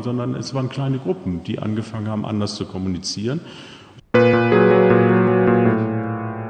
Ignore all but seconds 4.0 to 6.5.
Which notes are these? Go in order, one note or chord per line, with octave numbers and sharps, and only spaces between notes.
A#2 B4
A#2
F#3 G#4
F#3
A#2
F#3
F#3
A#2
A2